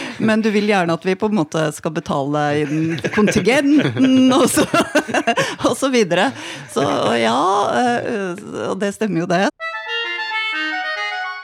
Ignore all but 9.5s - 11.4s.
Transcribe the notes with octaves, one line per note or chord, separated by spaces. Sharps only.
E5
A5
A#4
F4
A5
A4
D#4
F#5
D#5
G#4
F#5
C#6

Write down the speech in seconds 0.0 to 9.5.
Men du vil gjerne at vi på en måte skal betale inn kontingenten, og så, og så videre. Så ja, eh, og det stemmer jo det.